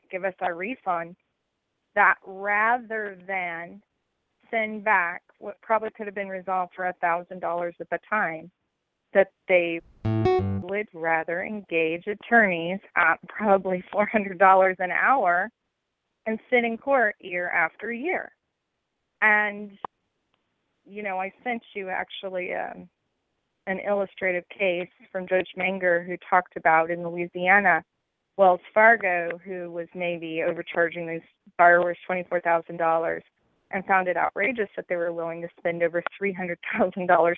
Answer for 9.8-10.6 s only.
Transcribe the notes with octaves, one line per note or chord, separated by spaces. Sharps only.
A2
F#4
G2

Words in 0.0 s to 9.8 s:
give us our refund, that rather than send back what probably could have been resolved for a thousand dollars at the time, that they